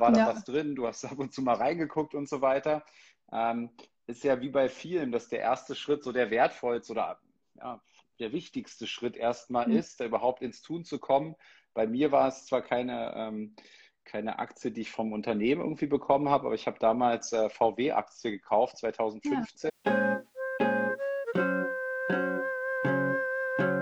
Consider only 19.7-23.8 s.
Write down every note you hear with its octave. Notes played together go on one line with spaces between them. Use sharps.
A#2 G#3 C#4 G#4 C5
C5
A#2 G#3 C#4 G#4 C5
C#5
A#4
F#3 C#4 F#4 C5
F#3 C#4 F#4
C#3 F#3 C#4
C#3 F#3 C#4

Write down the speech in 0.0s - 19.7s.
war da ja. was drin, du hast ab und zu mal reingeguckt und so weiter. Ähm, ist ja wie bei vielen, dass der erste Schritt so der wertvollste oder ja, der wichtigste Schritt erstmal mhm. ist, da überhaupt ins Tun zu kommen. Bei mir war es zwar keine, ähm, keine Aktie, die ich vom Unternehmen irgendwie bekommen habe, aber ich habe damals äh, VW-Aktie gekauft, 2015.